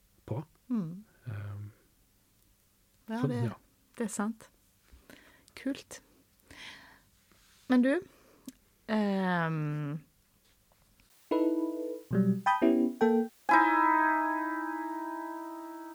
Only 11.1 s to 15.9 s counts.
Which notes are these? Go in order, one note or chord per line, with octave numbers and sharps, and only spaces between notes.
D#4 E4 A4 B4
B2 F#3 G3
G5 A5 B5 D#6 G6
B3 C#4 E4 G4
A#3 A4 G5
D#4 E4 G#5